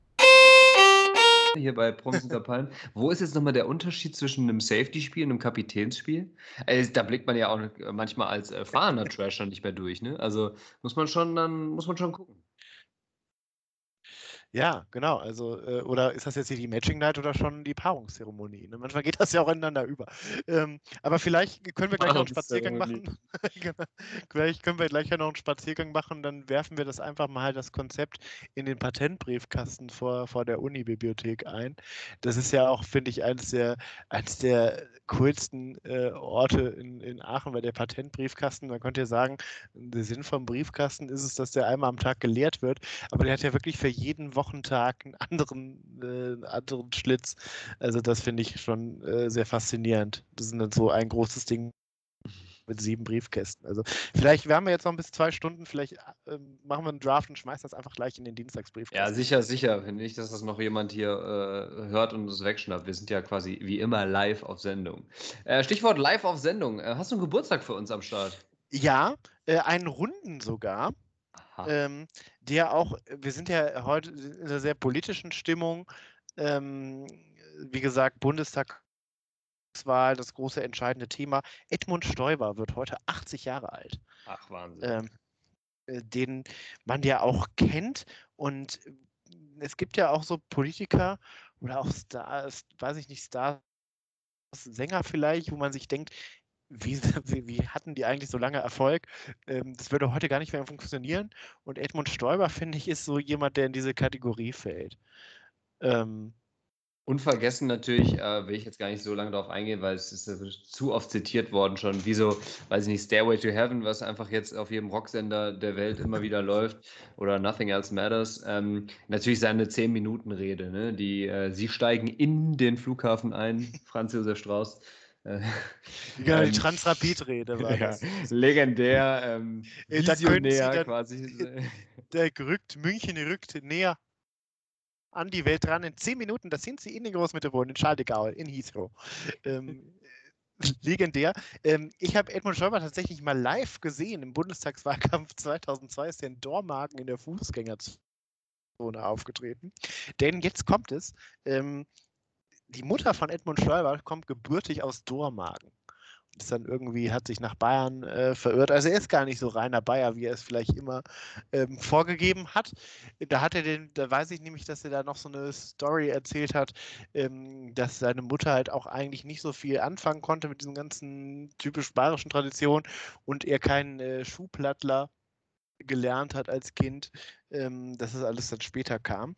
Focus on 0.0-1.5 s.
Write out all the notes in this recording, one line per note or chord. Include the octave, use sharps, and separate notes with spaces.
C5
G4
A#4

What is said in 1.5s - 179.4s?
Hier bei Promis unter Palmen. Wo ist jetzt nochmal der Unterschied zwischen einem Safety-Spiel und einem Kapitänsspiel? Äh, da blickt man ja auch manchmal als erfahrener Trasher nicht mehr durch. Ne? Also muss man schon dann, muss man schon gucken. Ja, genau. Also, äh, oder ist das jetzt hier die Matching Night oder schon die Paarungszeremonie? Ne? Manchmal geht das ja auch ineinander über. Ähm, aber vielleicht können wir gleich noch einen Spaziergang machen. Genau. vielleicht können wir gleich ja noch einen Spaziergang machen, dann werfen wir das einfach mal das Konzept in den Patentbriefkasten vor, vor der Uni-Bibliothek ein. Das ist ja auch, finde ich, eines der, eines der coolsten äh, Orte in, in Aachen, weil der Patentbriefkasten, man könnte ja sagen, der Sinn vom Briefkasten ist es, dass der einmal am Tag geleert wird, aber der hat ja wirklich für jeden Wochen Wochentag einen anderen, äh, anderen Schlitz. Also das finde ich schon äh, sehr faszinierend. Das ist dann so ein großes Ding mit sieben Briefkästen. Also vielleicht, wir haben ja jetzt noch bis zwei Stunden, vielleicht äh, machen wir einen Draft und schmeißen das einfach gleich in den Dienstagsbriefkasten. Ja, sicher, sicher. Nicht, dass das noch jemand hier äh, hört und es wegschnappt. Wir sind ja quasi wie immer live auf Sendung. Äh, Stichwort live auf Sendung. Äh, hast du einen Geburtstag für uns am Start? Ja, äh, einen runden sogar ähm, der auch, wir sind ja heute in einer sehr politischen Stimmung. Ähm, wie gesagt, Bundestagswahl, das große entscheidende Thema. Edmund Stoiber wird heute 80 Jahre alt. Ach, Wahnsinn. Ähm, äh, den man ja auch kennt. Und es gibt ja auch so Politiker oder auch Stars, weiß ich nicht, Stars, Sänger vielleicht, wo man sich denkt, wie, wie, wie, hatten die eigentlich so lange Erfolg? Ähm, das würde heute gar nicht mehr funktionieren. Und Edmund Stoiber, finde ich, ist so jemand, der in diese Kategorie fällt. Ähm, Unvergessen natürlich, äh, will ich jetzt gar nicht so lange darauf eingehen, weil es ist äh, zu oft zitiert worden schon, wie so, weiß ich nicht, Stairway to Heaven, was einfach jetzt auf jedem Rocksender der Welt immer wieder läuft, oder Nothing Else Matters. Ähm, natürlich seine 10-Minuten-Rede, ne? die, äh, sie steigen in den Flughafen ein, Franz Josef Strauß. Äh, genau, die ähm, Transrapid-Rede war ja, das. Legendär, ähm, visionär quasi. Der gerückt, München rückt näher an die Welt ran. In zehn Minuten, da sind sie in den Großmetropol, in Charles de Gaulle, in Heathrow. Ähm, legendär. Ähm, ich habe Edmund Stoiber tatsächlich mal live gesehen im Bundestagswahlkampf 2002 ist er in Dormagen in der Fußgängerzone aufgetreten. Denn jetzt kommt es. Ähm, die Mutter von Edmund Stoiber kommt gebürtig aus Dormagen. ist dann irgendwie, hat sich nach Bayern äh, verirrt. Also er ist gar nicht so reiner Bayer, wie er es vielleicht immer ähm, vorgegeben hat. Da hat er den, da weiß ich nämlich, dass er da noch so eine Story erzählt hat, ähm, dass seine Mutter halt auch eigentlich nicht so viel anfangen konnte mit diesen ganzen typisch bayerischen Traditionen und er kein äh, Schuhplattler gelernt hat als Kind, ähm, dass es alles dann später kam.